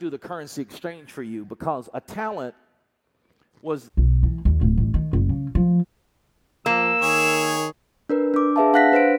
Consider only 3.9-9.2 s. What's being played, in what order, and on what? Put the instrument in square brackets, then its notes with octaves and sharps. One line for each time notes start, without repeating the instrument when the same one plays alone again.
[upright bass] B1
E3
D#2
D1
A1
D#3
F#1
C#3
F3
[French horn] F3 [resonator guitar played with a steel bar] A#3 [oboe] E6
[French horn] D#3 [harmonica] G#4 C#5
[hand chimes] D4 A#4 B4
D4 D6
D4 G#4 B4 E5 F5 A5
D4 F5 F#5 F#6 A#6 B6
D4 B4 C5 B6 D7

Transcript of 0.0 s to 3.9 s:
through the currency exchange for you because a talent was